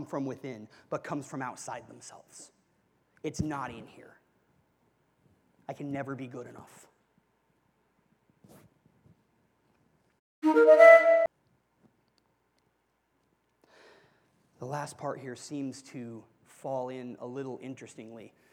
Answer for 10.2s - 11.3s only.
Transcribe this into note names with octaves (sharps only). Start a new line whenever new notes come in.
D#4
A#4
D#5
E5